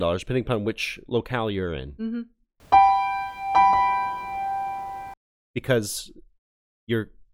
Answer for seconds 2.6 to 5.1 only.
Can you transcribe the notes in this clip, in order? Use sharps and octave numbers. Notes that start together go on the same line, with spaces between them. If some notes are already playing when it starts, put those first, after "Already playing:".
G5 B5
G5 B5
B5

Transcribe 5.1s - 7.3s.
Because you're